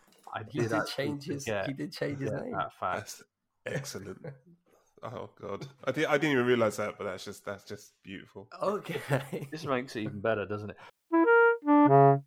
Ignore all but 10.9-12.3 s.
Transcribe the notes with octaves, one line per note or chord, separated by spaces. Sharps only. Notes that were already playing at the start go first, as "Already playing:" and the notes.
E4
A#4
D4
C#3